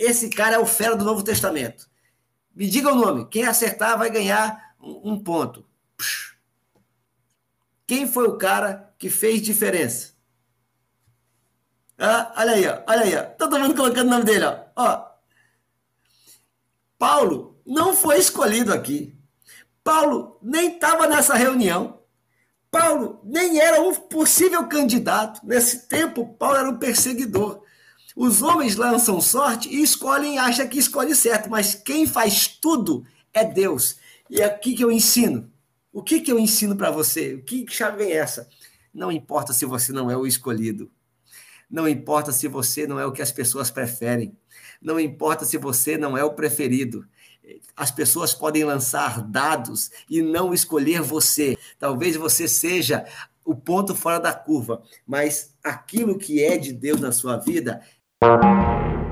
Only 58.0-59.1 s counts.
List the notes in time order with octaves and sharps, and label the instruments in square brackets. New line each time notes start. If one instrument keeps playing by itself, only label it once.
[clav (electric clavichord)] A#2
[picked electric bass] G3 [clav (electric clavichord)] G#5
[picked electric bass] E1 D#2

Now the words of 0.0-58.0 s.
Esse cara é o fera do Novo Testamento. Me diga o nome. Quem acertar vai ganhar um, ponto. Quem foi o cara que fez diferença? Ah, olha aí, olha aí, ó. Todo mundo colocando o nome dele, ó. ó. Paulo não foi escolhido aqui. Paulo nem estava nessa reunião. Paulo nem era um possível candidato. Nesse tempo, Paulo era um perseguidor. Os homens lançam sorte e escolhem, acham que escolhe certo, mas quem faz tudo é Deus. E é aqui que eu ensino. O que, que eu ensino para você? O que chave é essa? Não importa se você não é o escolhido. Não importa se você não é o que as pessoas preferem. Não importa se você não é o preferido. As pessoas podem lançar dados e não escolher você. Talvez você seja o ponto fora da curva, mas aquilo que é de Deus na sua vida